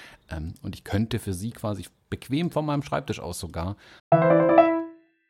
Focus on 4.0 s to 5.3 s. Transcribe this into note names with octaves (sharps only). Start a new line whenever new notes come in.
E3 E5
C5
E4 D5
C5
E4 D5
E5